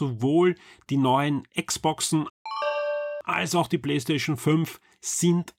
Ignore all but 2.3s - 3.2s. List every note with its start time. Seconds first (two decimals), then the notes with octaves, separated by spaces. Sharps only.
2.46 A5
2.51 C#6
2.56 D6
2.62 D5